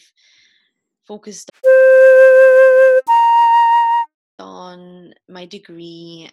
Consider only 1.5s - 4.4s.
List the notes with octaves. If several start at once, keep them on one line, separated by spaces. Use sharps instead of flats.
C5
A#5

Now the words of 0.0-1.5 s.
f- focused